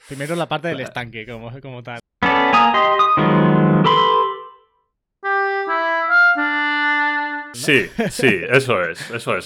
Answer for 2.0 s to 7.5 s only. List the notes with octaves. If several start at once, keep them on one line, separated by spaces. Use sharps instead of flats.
B3 C#4 A4 D5
A#3 G#5 A#5 D#6
G4 D#5 C6
D#6
D#3 F3 F#3 G#3 B3
G4 A4 B4 B5 C6
G4
E4
F5
D4